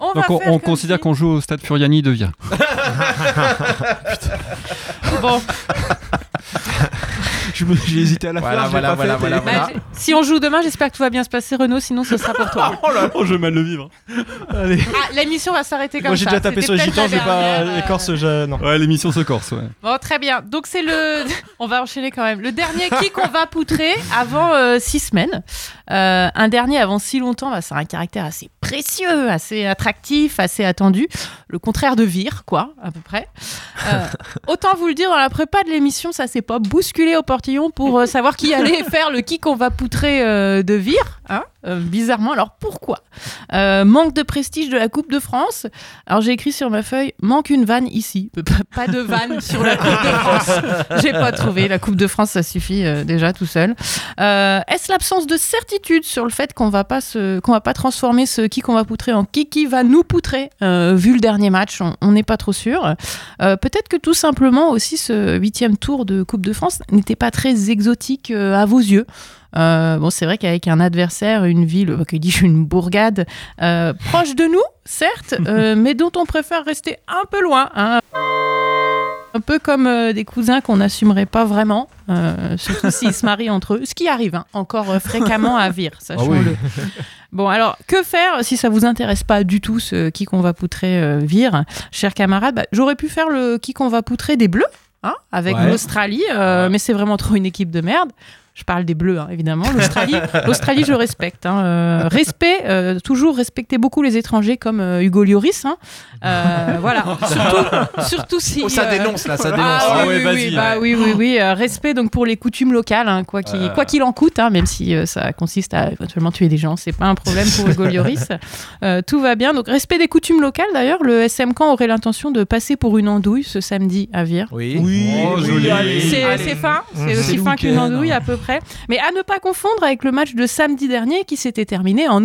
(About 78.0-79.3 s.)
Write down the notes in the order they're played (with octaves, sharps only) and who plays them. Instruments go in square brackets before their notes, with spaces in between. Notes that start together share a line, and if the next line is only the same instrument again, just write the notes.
[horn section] D3 C5 C#5 D#5